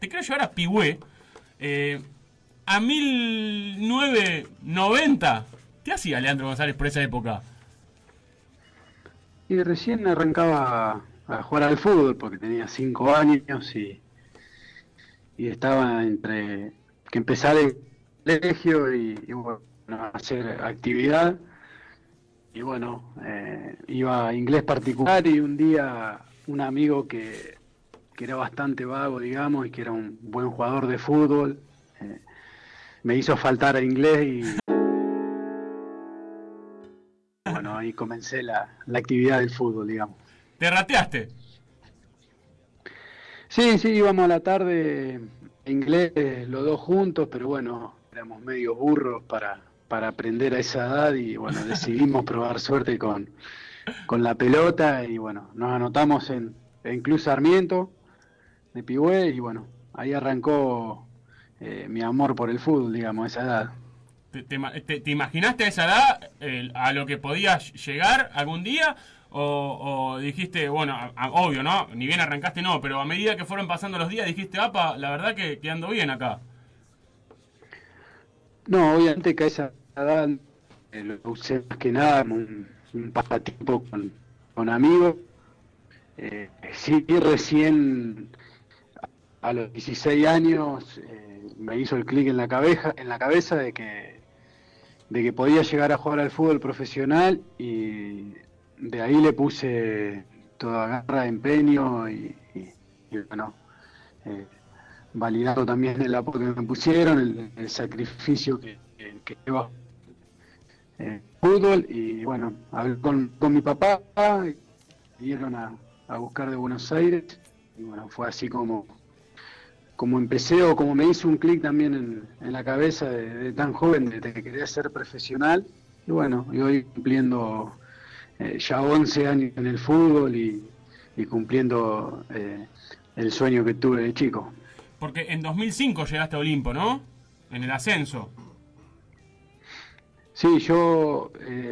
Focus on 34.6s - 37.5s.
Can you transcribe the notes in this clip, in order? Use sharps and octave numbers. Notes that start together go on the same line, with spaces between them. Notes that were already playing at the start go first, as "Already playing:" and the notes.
G#3 C#4 E4 F#4 A4